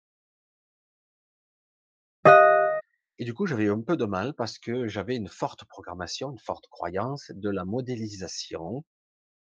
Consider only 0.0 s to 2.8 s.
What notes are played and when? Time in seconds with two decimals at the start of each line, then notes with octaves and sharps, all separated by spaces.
2.25 G4 D#5 F5 D#6 F#6 A#6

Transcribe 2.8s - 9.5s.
Et du coup, j'avais un peu de mal parce que j'avais une forte programmation, une forte croyance de la modélisation.